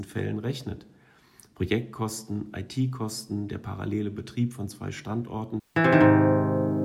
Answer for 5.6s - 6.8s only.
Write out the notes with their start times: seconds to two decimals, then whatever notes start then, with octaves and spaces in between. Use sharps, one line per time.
5.76 E3
5.84 C3
5.92 D#3
6.01 G#2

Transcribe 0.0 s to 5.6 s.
Fällen rechnet. Projektkosten, IT-Kosten, der parallele Betrieb von zwei Standorten